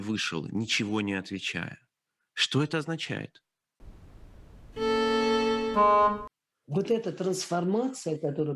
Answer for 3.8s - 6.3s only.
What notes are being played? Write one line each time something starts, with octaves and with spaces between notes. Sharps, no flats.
A#3 C#4 A4
G#3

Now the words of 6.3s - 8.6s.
Вот эта трансформация, которая